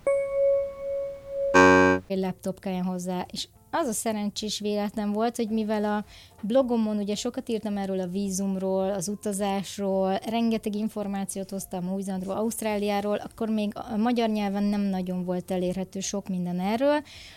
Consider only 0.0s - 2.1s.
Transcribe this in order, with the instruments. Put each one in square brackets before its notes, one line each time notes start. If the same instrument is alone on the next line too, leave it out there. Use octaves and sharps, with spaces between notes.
[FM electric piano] C#5
[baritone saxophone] F#2